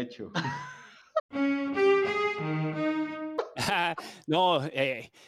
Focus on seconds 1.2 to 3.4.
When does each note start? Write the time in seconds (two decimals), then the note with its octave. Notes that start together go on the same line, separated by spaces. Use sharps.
1.33 C#4
1.73 G4
2.05 G#4
2.41 D#3
2.76 D#4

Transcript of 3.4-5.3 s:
no, eh,